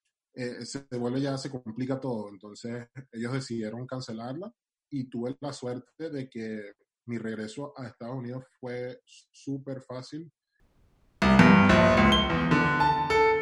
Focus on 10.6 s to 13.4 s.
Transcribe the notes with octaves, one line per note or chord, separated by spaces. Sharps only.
C2
G2
A#1
C#2
G7
E2
D3
A5
A4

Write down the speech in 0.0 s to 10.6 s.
eh, se vuelve ya, se complica todo, entonces ellos decidieron cancelarla y tuve la suerte de que mi regreso a Estados Unidos fue súper fácil